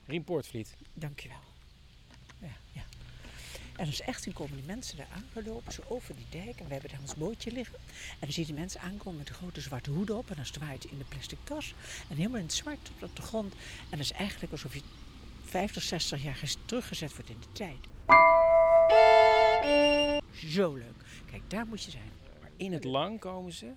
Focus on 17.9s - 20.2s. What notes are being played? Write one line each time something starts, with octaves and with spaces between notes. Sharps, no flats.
E5 B5 D6 C7
A4 F5
D4 F7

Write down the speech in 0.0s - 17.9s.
Rien Poortvliet. Dankjewel. Ja, ja. En dus echt, toen komen die mensen daar aangelopen, zo over die dijk. En we hebben daar ons bootje liggen. En dan zie je die mensen aankomen met een grote zwarte hoed op. En dan zwaait in de plastic tas. En helemaal in het zwart op de grond. En dat is eigenlijk alsof je 50, 60 jaar teruggezet wordt in de tijd.